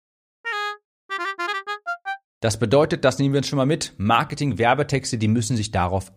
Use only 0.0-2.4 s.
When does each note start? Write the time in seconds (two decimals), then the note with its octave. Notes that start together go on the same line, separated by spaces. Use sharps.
0.46 A#4
0.53 G#4
1.11 G4
1.19 F4
1.25 G4
1.39 F4
1.48 G#4
1.54 G4
1.68 G#4
1.87 F5
2.07 G5